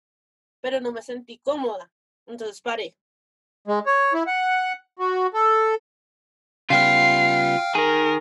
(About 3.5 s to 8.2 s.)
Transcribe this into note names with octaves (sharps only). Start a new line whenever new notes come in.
G#3
C#5
E4
F#5
F#4
A4
C#3 G3 B3 F4 F5 G5 F6 C7
D#3 G#4 A#4